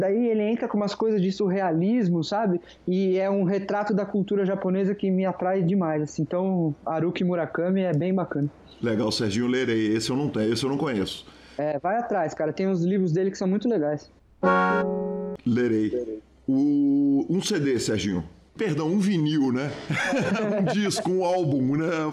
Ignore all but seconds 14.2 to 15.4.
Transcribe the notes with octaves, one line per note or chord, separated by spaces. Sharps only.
F#3 C#4 F#4 A#4 C#5
G#3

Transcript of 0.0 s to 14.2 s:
Daí ele entra com umas coisas de surrealismo, sabe? E é um retrato da cultura japonesa que me atrai demais. Assim. Então, Haruki Murakami é bem bacana. Legal, Serginho, lerei. Esse eu não tenho, esse eu não conheço. É, vai atrás, cara. Tem uns livros dele que são muito legais.